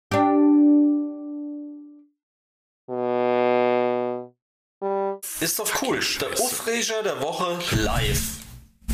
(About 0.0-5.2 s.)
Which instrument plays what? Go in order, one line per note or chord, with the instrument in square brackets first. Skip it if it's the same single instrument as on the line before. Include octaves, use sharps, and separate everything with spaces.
[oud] D4 G4
[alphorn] B2
G3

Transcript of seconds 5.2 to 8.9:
Ist doch cool. Der Aufreger der Woche live.